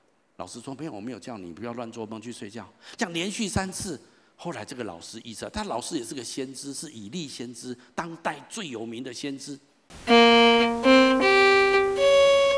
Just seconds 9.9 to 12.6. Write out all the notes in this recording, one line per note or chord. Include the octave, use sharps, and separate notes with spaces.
A#3
C4
G4
C#5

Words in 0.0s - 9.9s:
老师说：“没有，我没有叫你，不要乱做梦，去睡觉。”这样连续三次，后来这个老师意识到，他老师也是个先知，是以利先知，当代最有名的先知。